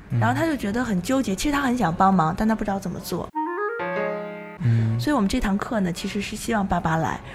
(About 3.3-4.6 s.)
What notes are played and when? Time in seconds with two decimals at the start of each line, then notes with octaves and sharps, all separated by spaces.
3.35 D#4
3.47 F4
3.58 G#4
3.69 A#4
3.79 F3 C#5
3.96 G#3